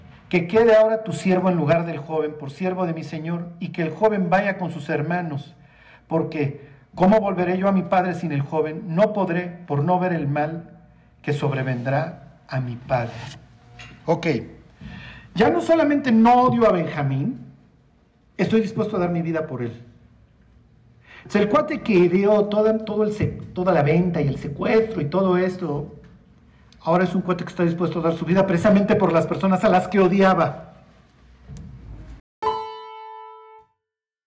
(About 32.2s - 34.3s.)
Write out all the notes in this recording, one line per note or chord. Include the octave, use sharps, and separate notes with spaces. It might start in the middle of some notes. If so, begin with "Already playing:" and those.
A4 B5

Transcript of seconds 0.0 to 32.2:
que quede ahora tu siervo en lugar del joven, por siervo de mi Señor, y que el joven vaya con sus hermanos porque ¿cómo volveré yo a mi padre sin el joven? No podré por no ver el mal que sobrevendrá a mi padre. Ok, ya no solamente no odio a Benjamín, estoy dispuesto a dar mi vida por él. O el cuate que dio toda, todo el, toda la venta y el secuestro y todo esto, ahora es un cuate que está dispuesto a dar su vida precisamente por las personas a las que odiaba.